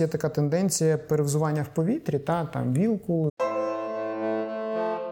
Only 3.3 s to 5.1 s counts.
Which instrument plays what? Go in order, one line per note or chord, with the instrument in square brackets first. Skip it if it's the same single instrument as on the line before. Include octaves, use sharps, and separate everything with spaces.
[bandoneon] A2 [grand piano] C5 E5
[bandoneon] A3
A2
A3
A3
F3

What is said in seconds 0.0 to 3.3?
є така тенденція перевзування в повітрі, та, там вілку